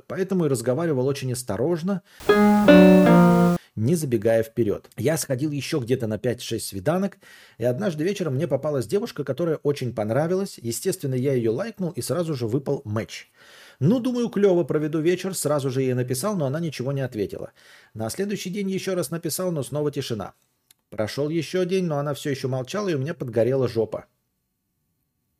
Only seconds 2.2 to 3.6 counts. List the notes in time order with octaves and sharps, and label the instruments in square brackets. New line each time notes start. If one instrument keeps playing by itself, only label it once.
[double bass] G#3 [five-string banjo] G#4
[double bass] F#3 [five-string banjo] D4
[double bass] F3 [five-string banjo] A#3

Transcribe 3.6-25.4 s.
не забегая вперед. Я сходил еще где-то на 5-6 свиданок, и однажды вечером мне попалась девушка, которая очень понравилась. Естественно, я ее лайкнул, и сразу же выпал матч. Ну, думаю, клево проведу вечер, сразу же ей написал, но она ничего не ответила. На следующий день еще раз написал, но снова тишина. Прошел еще день, но она все еще молчала, и у меня подгорела жопа.